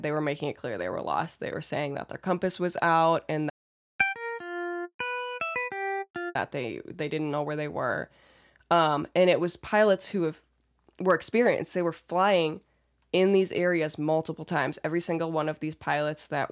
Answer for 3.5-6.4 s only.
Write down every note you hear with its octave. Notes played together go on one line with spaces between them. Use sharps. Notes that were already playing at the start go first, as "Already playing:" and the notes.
G5
A#4
F4
B4
E5
B4
G4
F4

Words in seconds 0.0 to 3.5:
they were making it clear they were lost. They were saying that their compass was out and